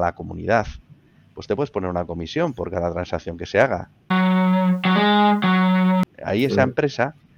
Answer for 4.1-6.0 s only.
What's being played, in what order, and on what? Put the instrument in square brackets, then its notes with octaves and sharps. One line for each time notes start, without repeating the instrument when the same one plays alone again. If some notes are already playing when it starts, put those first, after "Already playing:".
Already playing: [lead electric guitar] F#3
F#3
G#3
F#3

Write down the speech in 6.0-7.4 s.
Ahí esa empresa